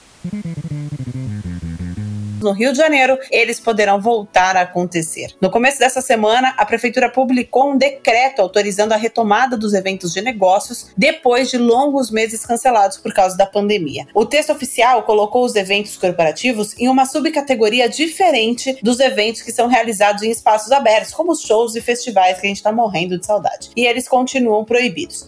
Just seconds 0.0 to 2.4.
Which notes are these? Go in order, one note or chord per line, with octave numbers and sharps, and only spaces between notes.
F3
G#3
E3
D3
E3
D3
D3
C3
B2
C3
G#2
F2
E2
F2
G#2